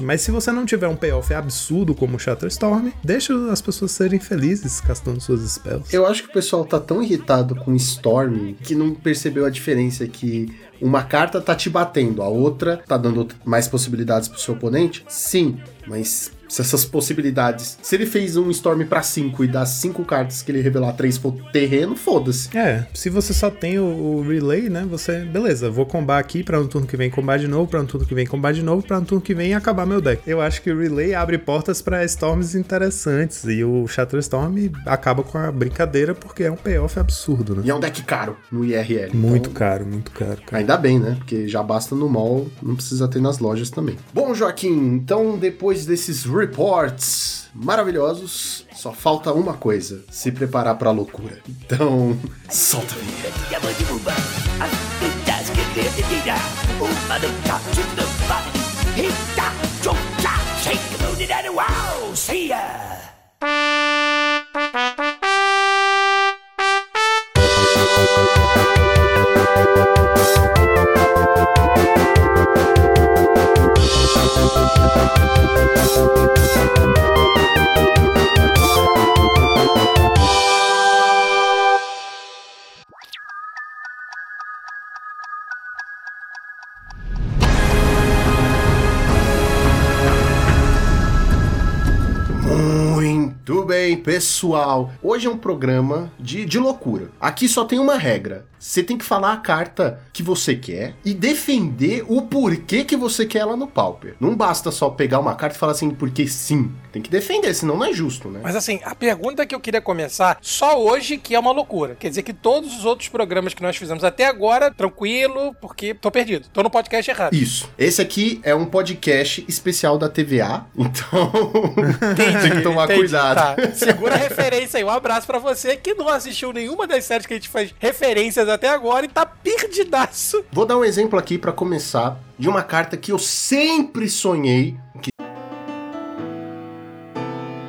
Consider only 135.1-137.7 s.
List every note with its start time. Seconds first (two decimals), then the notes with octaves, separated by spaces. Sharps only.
135.19 B3 D4
135.23 B2
135.35 C4
135.52 D4
135.68 D4
135.92 E4
136.18 A2 E3 B3
137.15 C3 E3 B3 A4